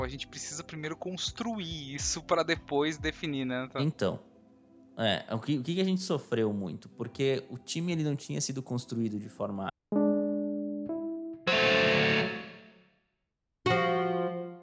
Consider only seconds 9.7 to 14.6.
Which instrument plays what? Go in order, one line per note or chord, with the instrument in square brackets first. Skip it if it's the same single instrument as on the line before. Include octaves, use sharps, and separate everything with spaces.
[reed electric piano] G#3 D4
E4
[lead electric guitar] F#3 A3 [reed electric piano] C5
[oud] F3 F#4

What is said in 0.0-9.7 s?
a gente precisa primeiro construir isso para depois definir, né? Então, então é, o que, o que a gente sofreu muito? Porque o time ele não tinha sido construído de forma